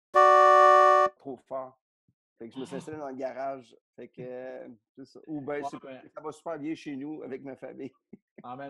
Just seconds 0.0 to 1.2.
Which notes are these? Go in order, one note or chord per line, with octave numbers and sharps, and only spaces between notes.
F#4 D5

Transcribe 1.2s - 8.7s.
trop fort. Fait que je me suis installé dans le garage. Fait que, euh, ça. Ou bien, ça va super bien chez nous avec ma famille. En même